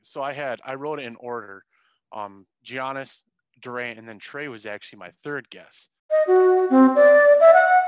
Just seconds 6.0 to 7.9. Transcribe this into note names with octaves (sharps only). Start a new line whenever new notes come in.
D#5
F#4
C4
D5
E5
F#5